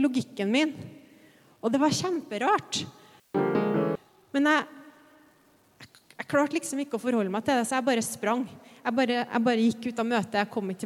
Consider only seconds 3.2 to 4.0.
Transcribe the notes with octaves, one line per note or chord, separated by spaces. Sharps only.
D3 F3 G3 A#3
G#3
E3 A3 C#4